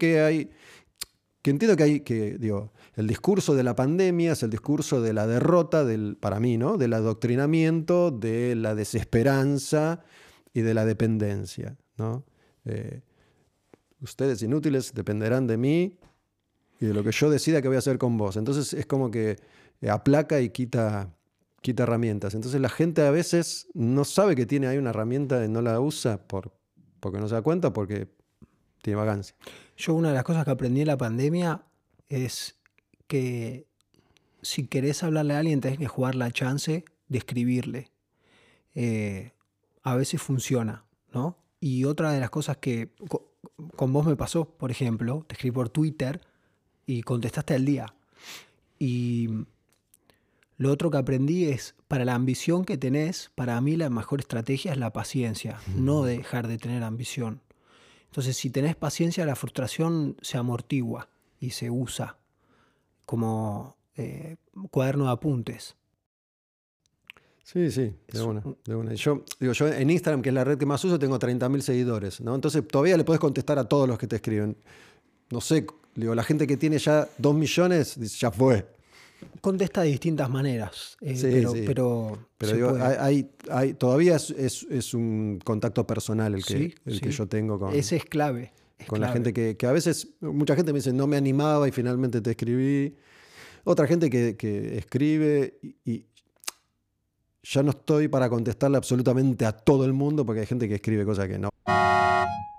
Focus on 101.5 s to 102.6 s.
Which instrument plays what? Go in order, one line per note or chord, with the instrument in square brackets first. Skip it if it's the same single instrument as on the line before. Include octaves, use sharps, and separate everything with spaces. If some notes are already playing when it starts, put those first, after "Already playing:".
[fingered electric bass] F#1 F2 G#2 [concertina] F#4 D#5 B5 [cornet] F5 [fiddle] G#5